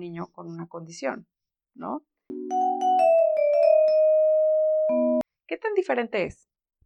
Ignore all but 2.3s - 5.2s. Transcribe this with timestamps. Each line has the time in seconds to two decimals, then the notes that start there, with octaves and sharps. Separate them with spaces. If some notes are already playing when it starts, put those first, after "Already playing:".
Already playing: B3 D4 F#4
2.51 F#5
2.61 G5
2.81 F#5
2.99 E5
3.19 D#5
3.37 D5
3.54 E5
3.63 D#5
3.88 D#5
4.89 B3 E4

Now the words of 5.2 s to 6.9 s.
¿Qué tan diferente es?